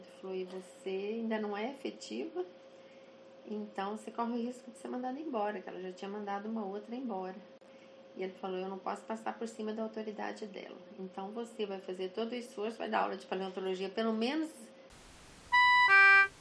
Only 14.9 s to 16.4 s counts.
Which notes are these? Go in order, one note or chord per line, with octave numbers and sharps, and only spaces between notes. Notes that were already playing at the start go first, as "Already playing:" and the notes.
B5
G4